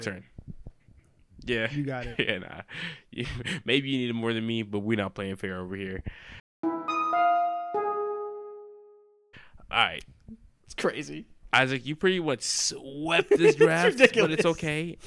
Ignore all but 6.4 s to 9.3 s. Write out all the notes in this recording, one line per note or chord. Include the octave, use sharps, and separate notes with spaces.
E4
D#6
F5
G#4